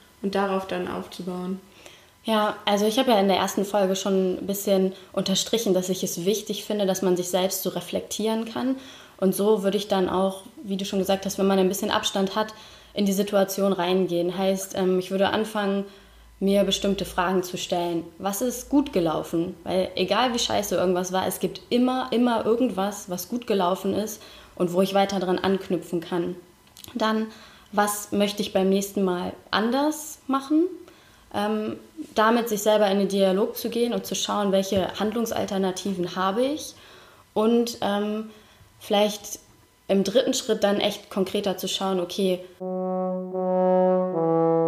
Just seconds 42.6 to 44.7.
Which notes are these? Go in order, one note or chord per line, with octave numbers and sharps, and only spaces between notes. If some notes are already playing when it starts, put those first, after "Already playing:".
Already playing: F#3
F#3
E3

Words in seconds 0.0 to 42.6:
und darauf dann aufzubauen. Ja, also ich habe ja in der ersten Folge schon ein bisschen unterstrichen, dass ich es wichtig finde, dass man sich selbst so reflektieren kann. Und so würde ich dann auch, wie du schon gesagt hast, wenn man ein bisschen Abstand hat, in die Situation reingehen. Heißt, ähm, ich würde anfangen, mir bestimmte Fragen zu stellen. Was ist gut gelaufen? Weil egal wie scheiße irgendwas war, es gibt immer, immer irgendwas, was gut gelaufen ist und wo ich weiter dran anknüpfen kann. Dann, was möchte ich beim nächsten Mal anders machen? Ähm, damit sich selber in den Dialog zu gehen und zu schauen, welche Handlungsalternativen habe ich und ähm, vielleicht im dritten Schritt dann echt konkreter zu schauen, okay,